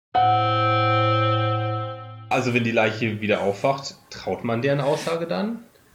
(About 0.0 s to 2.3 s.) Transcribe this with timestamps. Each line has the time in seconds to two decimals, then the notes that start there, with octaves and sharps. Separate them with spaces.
0.15 A2 C4 F#5